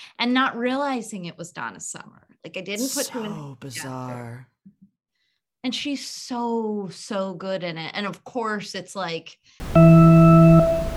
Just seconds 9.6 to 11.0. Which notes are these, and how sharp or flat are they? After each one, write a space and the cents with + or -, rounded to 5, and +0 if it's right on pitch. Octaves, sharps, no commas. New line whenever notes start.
E3 +0 E5 +0